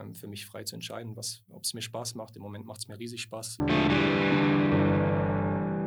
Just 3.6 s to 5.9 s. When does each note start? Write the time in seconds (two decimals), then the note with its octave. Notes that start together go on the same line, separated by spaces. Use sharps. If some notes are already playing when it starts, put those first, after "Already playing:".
Already playing: E1 D3
3.69 F3 A3
3.89 E2 E3 G3
4.31 D3
4.72 G1